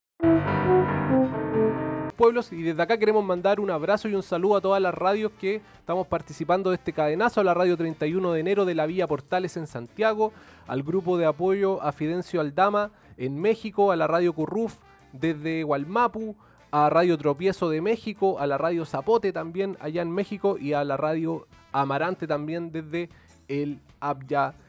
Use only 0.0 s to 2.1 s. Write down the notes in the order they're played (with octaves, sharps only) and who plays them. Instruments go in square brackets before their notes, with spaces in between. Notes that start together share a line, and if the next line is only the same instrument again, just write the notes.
[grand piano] G1 [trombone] E4
[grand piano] F#2 D#3 G3 B3
[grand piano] G1 [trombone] F#4
[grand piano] F#2 D#3 G3 B3
[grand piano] C3 [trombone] C4
[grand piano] D#3 A3 D#4
[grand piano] C3 [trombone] A3
[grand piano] D#3 A3 D#4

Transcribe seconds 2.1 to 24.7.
pueblos. Y desde acá queremos mandar un abrazo y un saludo a todas las radios que estamos participando de este cadenazo, a la radio 31 de enero de la Vía Portales en Santiago, al grupo de apoyo a Fidencio Aldama en México, a la radio Curruf desde Gualmapu, a Radio Tropiezo de México, a la radio Zapote también allá en México y a la radio Amarante también desde el Abya